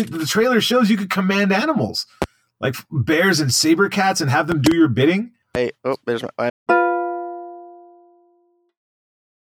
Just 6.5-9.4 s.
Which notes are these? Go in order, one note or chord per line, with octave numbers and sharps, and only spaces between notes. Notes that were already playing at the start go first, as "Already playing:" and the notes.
F4 B4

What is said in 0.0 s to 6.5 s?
the trailer shows you could command animals like bears and saber cats and have them do your bidding. Hey, oh, there's my, my